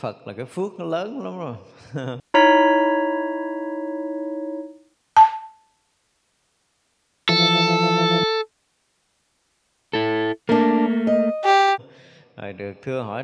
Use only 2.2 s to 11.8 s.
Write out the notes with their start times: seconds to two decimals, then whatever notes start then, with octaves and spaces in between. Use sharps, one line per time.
2.34 D#4 E4 C#5 A#5 B6
5.17 A5
7.29 E3 F3 A4
9.93 E4 A4
10.49 A3 A#3 D4 A#4
11.07 D#5
11.44 G4